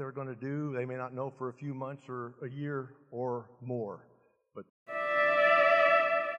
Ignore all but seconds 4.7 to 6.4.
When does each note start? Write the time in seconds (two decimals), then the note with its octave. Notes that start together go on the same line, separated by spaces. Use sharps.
4.92 D5 E5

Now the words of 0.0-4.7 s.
they're going to do, they may not know for a few months or a year or more. But